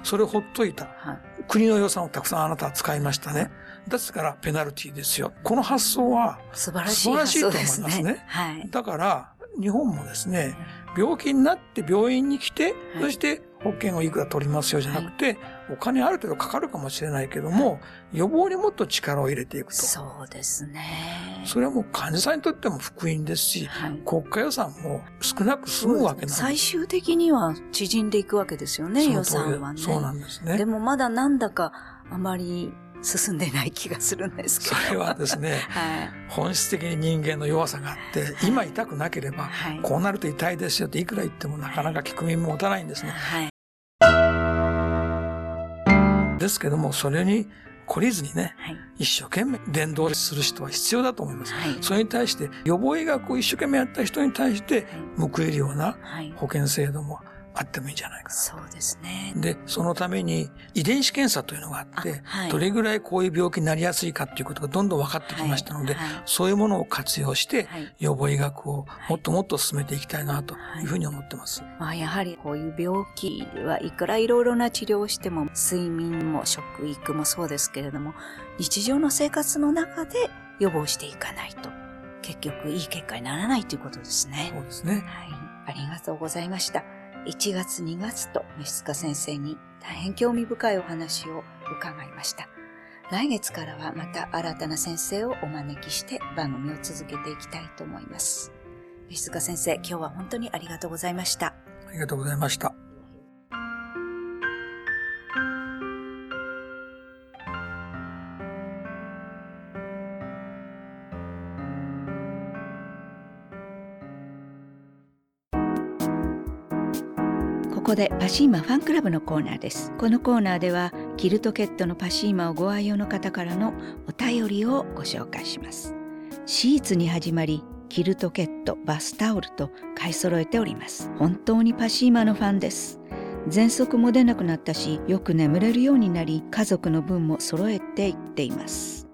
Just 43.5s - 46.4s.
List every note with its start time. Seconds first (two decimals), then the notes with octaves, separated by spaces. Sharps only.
44.01 E2 E5 F6 F#6
45.86 D2 G3 C7